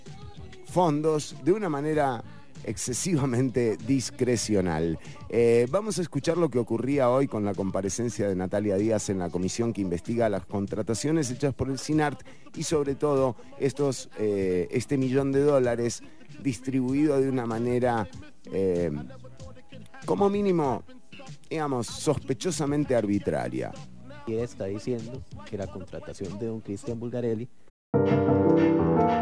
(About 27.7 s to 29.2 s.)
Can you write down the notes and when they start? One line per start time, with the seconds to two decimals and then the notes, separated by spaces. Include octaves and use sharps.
27.94 G2 A#4
28.11 G2
28.28 G2
28.45 E3 A4
28.62 E3
28.79 E2
28.96 A#3 A4